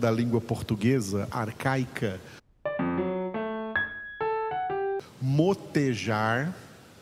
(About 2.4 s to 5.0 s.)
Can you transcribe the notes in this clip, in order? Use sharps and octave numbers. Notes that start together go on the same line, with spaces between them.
D5
F2
F#3
A3
G#6
A4
F#5
G4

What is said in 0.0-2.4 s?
da língua portuguesa arcaica.